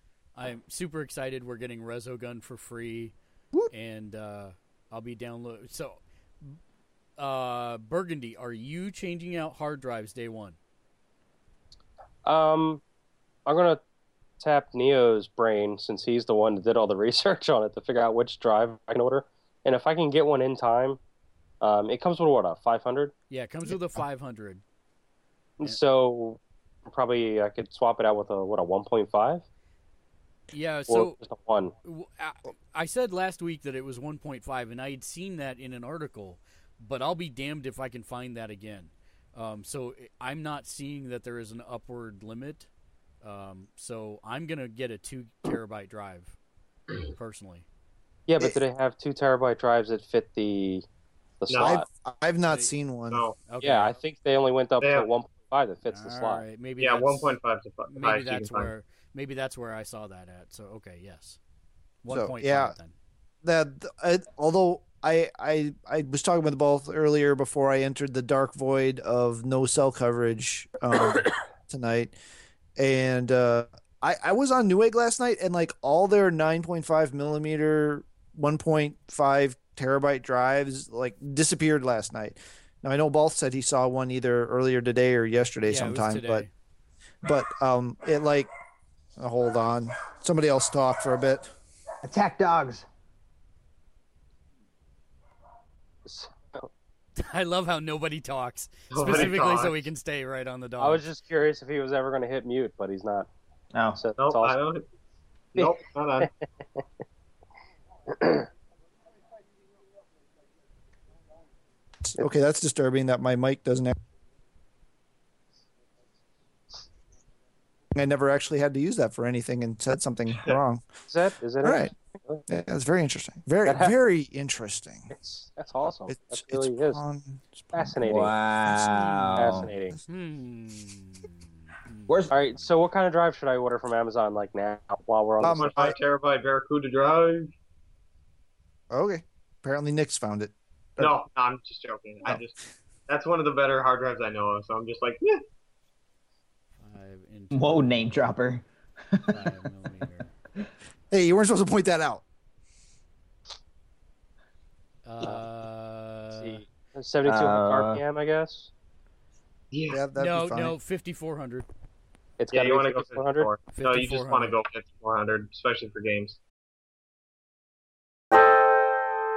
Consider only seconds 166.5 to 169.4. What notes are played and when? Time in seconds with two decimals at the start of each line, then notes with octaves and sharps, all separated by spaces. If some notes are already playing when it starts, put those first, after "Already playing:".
168.32 A4 C5 D#5 G5